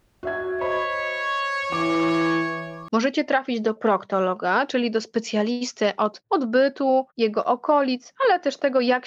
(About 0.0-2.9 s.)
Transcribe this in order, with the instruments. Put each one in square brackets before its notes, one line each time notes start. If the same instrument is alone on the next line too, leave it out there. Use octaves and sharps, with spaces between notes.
[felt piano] F#4 E5 G#6
[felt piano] C5 D#5 B5 [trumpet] C#5
[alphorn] E3 [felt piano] D6